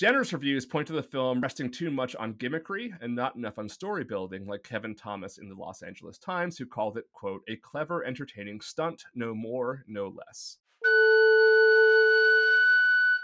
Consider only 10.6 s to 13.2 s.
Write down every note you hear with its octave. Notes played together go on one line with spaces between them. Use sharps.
A4 F#6